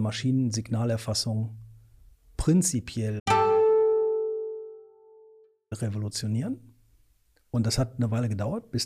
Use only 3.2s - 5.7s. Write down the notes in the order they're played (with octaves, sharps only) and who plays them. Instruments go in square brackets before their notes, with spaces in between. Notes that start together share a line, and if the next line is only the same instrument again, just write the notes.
[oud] G4 A4